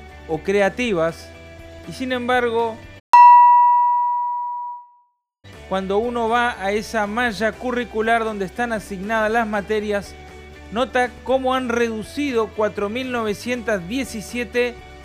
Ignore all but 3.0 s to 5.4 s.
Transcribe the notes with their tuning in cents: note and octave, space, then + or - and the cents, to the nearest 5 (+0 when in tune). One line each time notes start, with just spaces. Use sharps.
B5 -30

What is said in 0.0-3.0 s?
o creativas y sin embargo